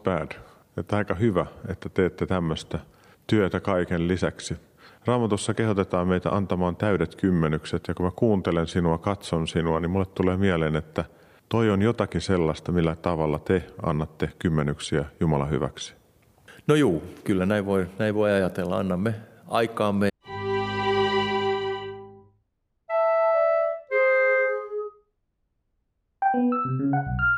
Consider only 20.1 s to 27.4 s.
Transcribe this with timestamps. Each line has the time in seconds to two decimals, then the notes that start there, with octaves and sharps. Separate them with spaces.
20.28 G#1 G4 B5
22.90 E5 A5
23.33 D5
23.91 G#4 C5
26.22 G5
26.34 B3
26.52 E6
26.65 C3
26.79 C#3
26.93 F#5
27.06 B1
27.19 F6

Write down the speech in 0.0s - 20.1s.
bad. Että aika hyvä, että teette tämmöistä työtä kaiken lisäksi. Raamatussa kehotetaan meitä antamaan täydet kymmenykset, ja kun mä kuuntelen sinua, katson sinua, niin mulle tulee mieleen, että toi on jotakin sellaista, millä tavalla te annatte kymmenyksiä Jumalan hyväksi. No juu, kyllä näin voi, näin voi ajatella. Annamme aikaamme